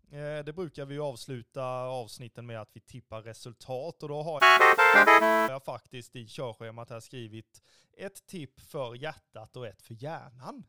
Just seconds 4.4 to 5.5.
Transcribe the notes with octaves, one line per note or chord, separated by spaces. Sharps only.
F#4 E5 G#5 C#6 F6 F#6
F#4 G4 A4 C5 D#5
A4 A#4 C5 F5 A5
G#3 D4 G4 C5 F5 G5
E4 G#4 A4 D#5
A3 E4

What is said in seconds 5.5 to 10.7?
jag faktiskt i körschemat här skrivit ett tipp för hjärtat och ett för hjärnan.